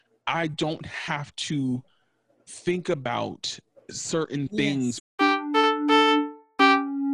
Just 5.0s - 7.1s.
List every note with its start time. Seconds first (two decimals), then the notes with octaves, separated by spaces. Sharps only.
5.20 D4 G4
5.55 A4
5.89 A4
6.59 C#4 G4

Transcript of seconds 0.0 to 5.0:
I don't have to think about certain things